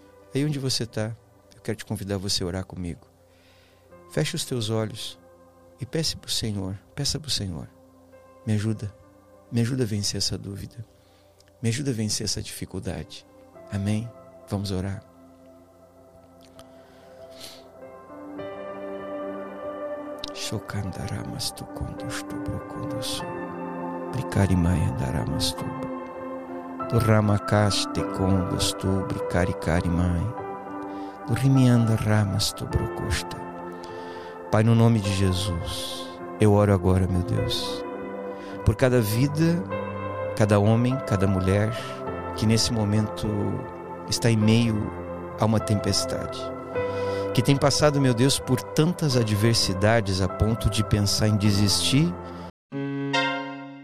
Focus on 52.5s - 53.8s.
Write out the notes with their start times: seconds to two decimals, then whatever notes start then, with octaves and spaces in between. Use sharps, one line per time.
52.71 C#3
53.13 C5 F5 A#5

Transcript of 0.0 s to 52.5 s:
aí onde você está, eu quero te convidar a você orar comigo. Feche os teus olhos e peça para o Senhor, peça para o Senhor, me ajuda, me ajuda a vencer essa dúvida, me ajuda a vencer essa dificuldade. Amém? Vamos orar. Brocosta. Pai, no nome de Jesus, eu oro agora, meu Deus, por cada vida, cada homem, cada mulher que nesse momento está em meio a uma tempestade que tem passado, meu Deus, por tantas adversidades a ponto de pensar em desistir